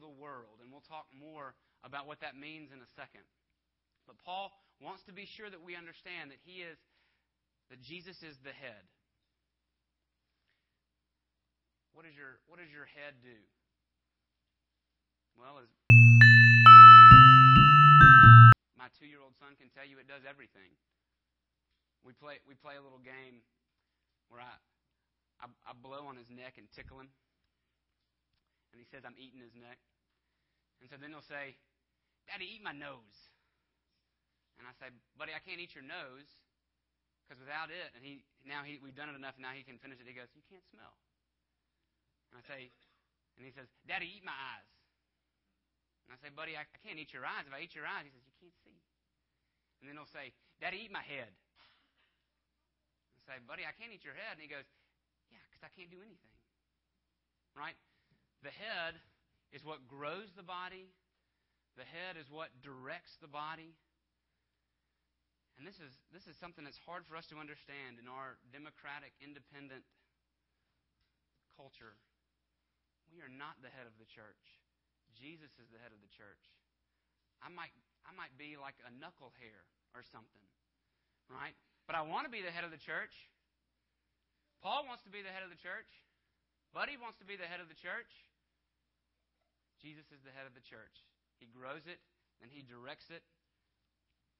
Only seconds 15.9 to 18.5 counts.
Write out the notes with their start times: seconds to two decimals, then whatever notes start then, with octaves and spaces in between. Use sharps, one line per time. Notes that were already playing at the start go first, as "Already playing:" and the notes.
Already playing: A#2 E7
16.21 A6
16.66 E6
17.11 C3 F7
17.56 D3 F7
18.01 C3 G6
18.23 A#2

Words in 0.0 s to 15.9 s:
the world. And we'll talk more about what that means in a second. But Paul wants to be sure that we understand that he is that Jesus is the head. What, is your, what does your head do? Well, as